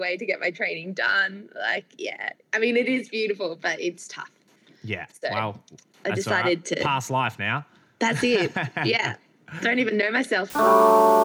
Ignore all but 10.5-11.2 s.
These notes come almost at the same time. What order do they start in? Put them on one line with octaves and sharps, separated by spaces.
D4 A3 F#3 G3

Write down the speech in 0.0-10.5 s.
away to get my training done. Like, yeah. I mean, it is beautiful, but it's tough. Yeah. So, well, I all right. decided to. past life now. That's it. Yeah. Don't even know myself